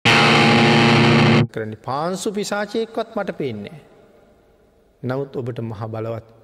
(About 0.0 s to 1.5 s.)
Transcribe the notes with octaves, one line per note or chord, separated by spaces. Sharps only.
D2 A#2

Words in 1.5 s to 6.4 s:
කරන්නේ පාන්සු පිසාචයක්වත් මට පේන්නේ. නමුත් ඔබට මහ බලවත්